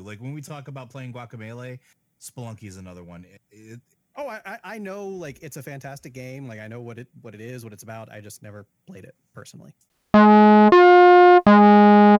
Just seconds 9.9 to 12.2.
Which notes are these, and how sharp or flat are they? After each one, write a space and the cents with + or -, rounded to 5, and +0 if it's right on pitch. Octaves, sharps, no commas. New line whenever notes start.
G#3 +30
F4 +35
G#3 -5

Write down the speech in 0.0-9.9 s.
Like when we talk about playing Guacamelee, Spelunky is another one. It, it, oh, I, I know like it's a fantastic game. Like I know what it what it is, what it's about. I just never played it personally.